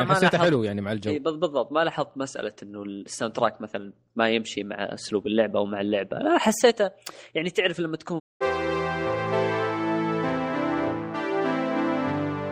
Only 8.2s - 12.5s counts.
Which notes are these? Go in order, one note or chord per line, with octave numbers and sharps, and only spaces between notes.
E2 E3 G4 C5
G4 C5
A2 E3
E4 A4
A2 E3
E2 C3 E3 C4 E4
D4
A2 E3
D4 G4
A2 E3 C4 E4
D4
G2 D3 D4